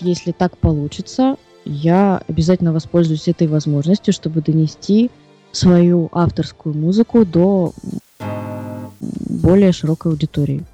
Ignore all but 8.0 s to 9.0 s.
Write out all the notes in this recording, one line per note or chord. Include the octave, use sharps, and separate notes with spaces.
G#2 B2 D3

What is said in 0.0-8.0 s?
Если так получится, я обязательно воспользуюсь этой возможностью, чтобы донести свою авторскую музыку до